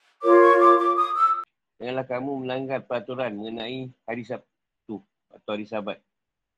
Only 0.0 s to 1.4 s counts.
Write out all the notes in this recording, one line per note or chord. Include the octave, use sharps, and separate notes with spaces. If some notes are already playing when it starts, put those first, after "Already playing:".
F4 A#4 C#5 D6
C#6
D6
D6
D#6
E6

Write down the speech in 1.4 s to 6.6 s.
Janganlah kamu melanggar peraturan mengenai hari Sabtu atau hari Sabat.